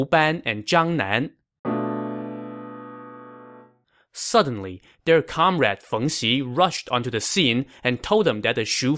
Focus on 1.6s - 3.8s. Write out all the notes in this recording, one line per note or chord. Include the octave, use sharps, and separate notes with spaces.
B2 A3 D4 F4